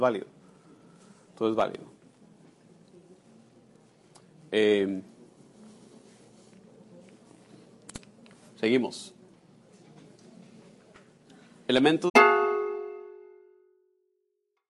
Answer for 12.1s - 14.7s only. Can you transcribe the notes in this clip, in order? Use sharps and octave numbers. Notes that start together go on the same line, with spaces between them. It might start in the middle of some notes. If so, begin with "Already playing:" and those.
F#4 G#4 F5 A5